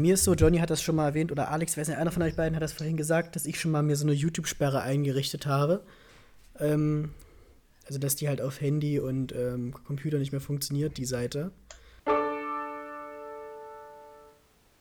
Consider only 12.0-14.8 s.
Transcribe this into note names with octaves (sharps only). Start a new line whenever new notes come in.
D4 A4 D6